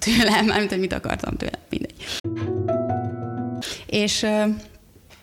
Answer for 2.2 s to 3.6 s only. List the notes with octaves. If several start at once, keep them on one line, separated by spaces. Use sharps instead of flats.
A#2 E4
A#2
F#4
A#2
B3 E5
A#2 F#5
A#2
A#2
B3